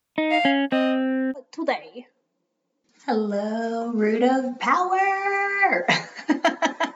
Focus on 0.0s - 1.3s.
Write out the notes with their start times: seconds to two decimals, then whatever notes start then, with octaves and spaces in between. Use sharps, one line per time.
0.18 D#4
0.31 F5
0.45 C#4
0.72 C4 D#5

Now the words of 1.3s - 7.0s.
today. Hello, root of power. I